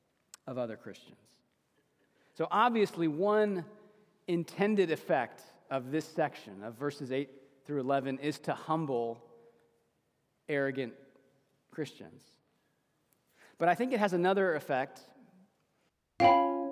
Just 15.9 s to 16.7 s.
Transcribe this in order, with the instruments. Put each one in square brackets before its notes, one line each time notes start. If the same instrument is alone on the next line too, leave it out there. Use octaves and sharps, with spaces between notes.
[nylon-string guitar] C#4 F4 [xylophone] F5 G5 B5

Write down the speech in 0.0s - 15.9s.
of other Christians. So, obviously, one intended effect of this section of verses 8 through 11 is to humble arrogant Christians. But I think it has another effect,